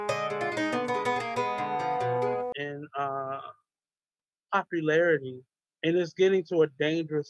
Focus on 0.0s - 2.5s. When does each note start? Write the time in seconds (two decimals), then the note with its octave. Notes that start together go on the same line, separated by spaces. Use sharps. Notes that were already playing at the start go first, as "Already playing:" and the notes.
Already playing: G#3
0.09 D3 D#5
0.30 G#3
0.41 F4
0.52 G#3
0.57 D#4
0.72 D3 B3
0.88 B3
0.94 G#3
1.05 B3
1.16 G#3 A#3
1.36 G#3 B3
1.58 D3
1.80 F3
2.01 B2
2.22 G#3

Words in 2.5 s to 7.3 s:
and uh, popularity, and it's getting to a dangerous